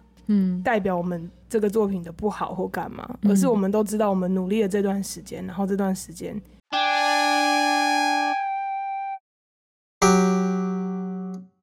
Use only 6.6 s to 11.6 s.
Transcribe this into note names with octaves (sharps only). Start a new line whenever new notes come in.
D4 G5 G#5
F#3 G4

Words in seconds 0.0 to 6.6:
嗯，代表我们这个作品的不好或干嘛，而是我们都知道我们努力了这段时间，然后这段时间